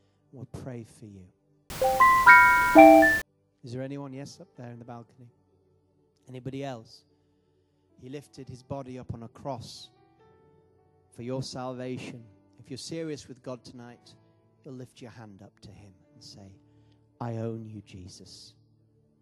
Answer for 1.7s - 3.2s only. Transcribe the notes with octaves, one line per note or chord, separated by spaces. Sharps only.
C5 G5
C6 B6
B5 F6 G6 A#6 C#7
D#4 E5 G5 D7
A6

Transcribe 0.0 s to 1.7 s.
We'll pray for you.